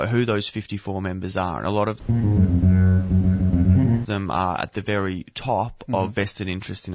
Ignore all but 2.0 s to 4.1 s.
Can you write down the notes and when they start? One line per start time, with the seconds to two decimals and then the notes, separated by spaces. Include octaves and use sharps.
2.09 A#2
2.24 G#2
2.36 F#2
2.48 F2
2.62 F#2
3.10 F#2
3.24 F#2
3.40 F#2
3.53 F2
3.65 F#2
3.75 C3
3.86 A#2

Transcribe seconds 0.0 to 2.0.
who those 54 members are. And a lot of